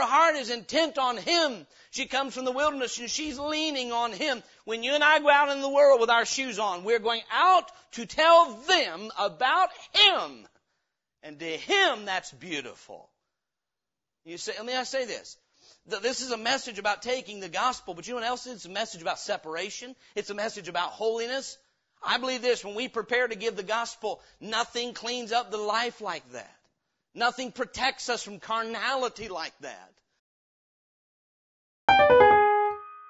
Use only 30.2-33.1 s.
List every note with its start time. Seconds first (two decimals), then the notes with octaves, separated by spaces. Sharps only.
31.89 G5
31.99 D5
32.10 B4
32.20 G#4
32.31 G#4